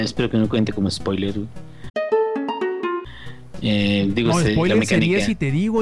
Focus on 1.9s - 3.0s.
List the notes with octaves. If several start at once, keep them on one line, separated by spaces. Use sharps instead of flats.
D#5
A4
C#4
A#5
F#4
F4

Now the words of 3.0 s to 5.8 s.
Eh, digo, no, spoiler la sería si te digo,